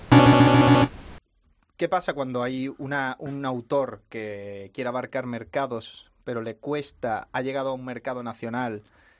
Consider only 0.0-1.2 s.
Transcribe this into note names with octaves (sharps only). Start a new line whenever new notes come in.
B2 C#4 D4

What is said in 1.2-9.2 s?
¿Qué pasa cuando hay una, un autor que quiere abarcar mercados, pero le cuesta, ha llegado a un mercado nacional